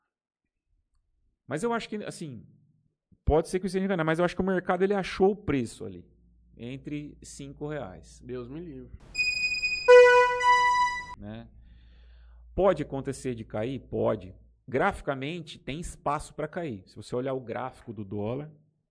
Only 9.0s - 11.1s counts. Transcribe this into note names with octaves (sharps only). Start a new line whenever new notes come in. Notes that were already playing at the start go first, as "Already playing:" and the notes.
D#7
B4
B5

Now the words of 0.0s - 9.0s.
Mas eu acho que, assim, pode ser que esteja enganado, mas eu acho que o mercado ele achou o preço ali, entre 5 reais Deus me livre.